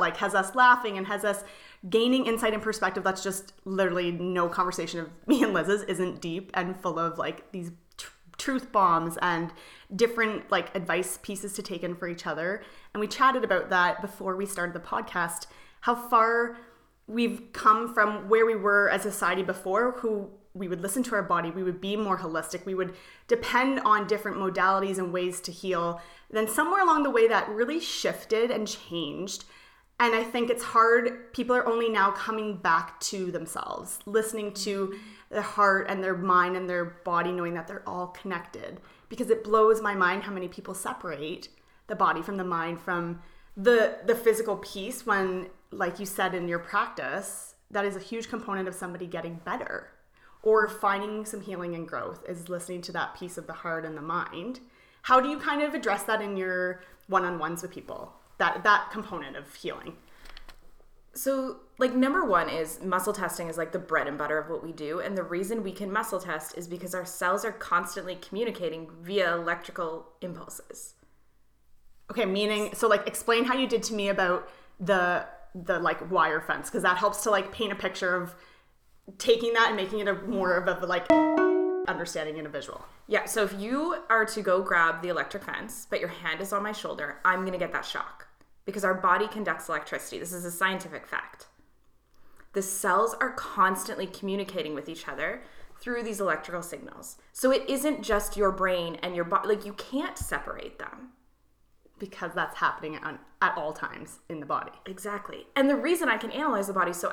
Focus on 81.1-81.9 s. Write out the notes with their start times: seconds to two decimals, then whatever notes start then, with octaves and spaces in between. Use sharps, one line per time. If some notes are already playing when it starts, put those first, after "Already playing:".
Already playing: D#4 E5
81.37 F#4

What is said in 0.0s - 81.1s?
like has us laughing and has us gaining insight and perspective that's just literally no conversation of me and Liz's isn't deep and full of like these tr- truth bombs and different like advice pieces to take in for each other. And we chatted about that before we started the podcast how far we've come from where we were as a society before who we would listen to our body, we would be more holistic, we would depend on different modalities and ways to heal. Then somewhere along the way that really shifted and changed. And I think it's hard, people are only now coming back to themselves, listening to their heart and their mind and their body, knowing that they're all connected. Because it blows my mind how many people separate the body from the mind from the the physical piece when like you said in your practice that is a huge component of somebody getting better or finding some healing and growth is listening to that piece of the heart and the mind. How do you kind of address that in your one-on-ones with people? That that component of healing. So, like number 1 is muscle testing is like the bread and butter of what we do and the reason we can muscle test is because our cells are constantly communicating via electrical impulses. Okay, meaning so like explain how you did to me about the the like wire fence because that helps to like paint a picture of taking that and making it a more of a like